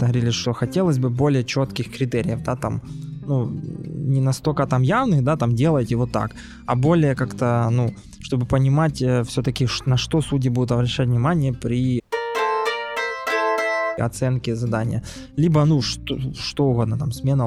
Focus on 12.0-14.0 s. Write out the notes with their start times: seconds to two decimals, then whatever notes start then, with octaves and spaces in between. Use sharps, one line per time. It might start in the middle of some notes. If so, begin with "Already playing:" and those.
12.12 A#4 D5
12.35 A#3 E4 A4 C5 E5
12.66 A#4 D5
12.97 C5 E5
13.27 A#3 E4 A4 C5 E5
13.58 C5 E5